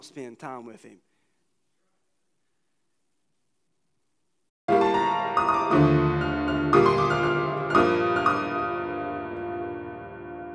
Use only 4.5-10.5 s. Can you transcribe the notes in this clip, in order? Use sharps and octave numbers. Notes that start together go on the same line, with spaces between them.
A2 G3 A#3 F5
A5
A#5
D#6
D#6
D6
D#2 D3 F3 A3 D#6
F6
F6
A#2 G3 A#3 D#6
C6
D6
F6
F6
F6
G2 F3 A#3 D#6
F6
D#6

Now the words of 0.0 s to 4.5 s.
spend time with Him.